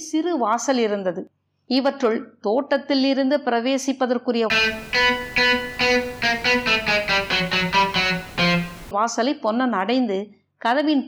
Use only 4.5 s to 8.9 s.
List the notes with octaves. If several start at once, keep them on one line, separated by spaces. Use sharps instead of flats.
A3
B3
B3
B3
A#3
B3
A3
G#3
G3
F#3
F#3
G3
F#3
F3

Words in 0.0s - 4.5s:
சிறு வாசல் இருந்தது. இவற்றுள் தோட்டத்தில் இருந்து பிரவேசிப்பதற்குரிய